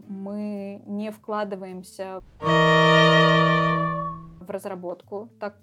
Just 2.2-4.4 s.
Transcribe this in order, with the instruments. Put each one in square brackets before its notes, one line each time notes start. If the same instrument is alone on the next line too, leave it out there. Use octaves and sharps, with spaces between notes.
[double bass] E3 [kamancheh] A#4 D#5 [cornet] D5 [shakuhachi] C#6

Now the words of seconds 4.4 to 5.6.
в разработку так